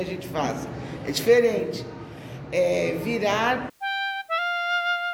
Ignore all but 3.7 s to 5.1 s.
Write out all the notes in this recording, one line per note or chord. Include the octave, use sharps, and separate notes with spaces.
G5
E5
F5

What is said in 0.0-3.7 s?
a gente faz. É diferente. É virar